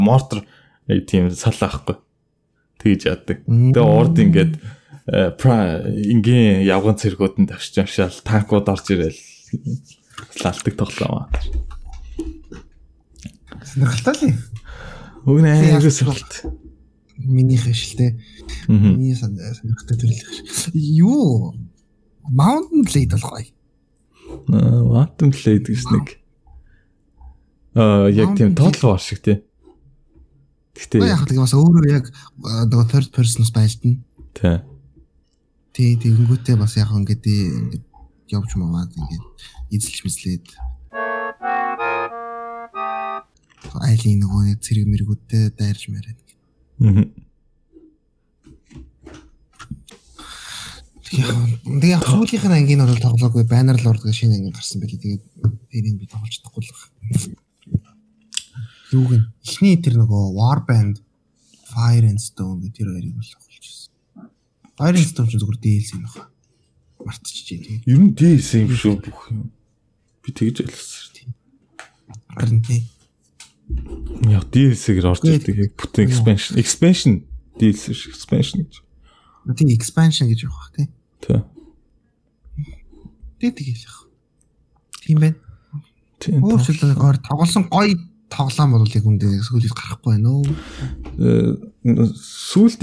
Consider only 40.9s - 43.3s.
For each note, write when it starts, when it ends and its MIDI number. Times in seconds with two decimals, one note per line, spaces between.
40.93 41.30 57
40.93 41.30 58
40.93 41.30 73
41.42 41.74 58
41.42 41.74 60
41.42 41.74 66
41.79 42.06 45
41.79 42.06 65
41.79 42.06 70
41.79 42.06 80
41.79 42.06 87
42.09 42.65 58
42.75 43.18 57
42.75 43.18 67
42.75 43.18 87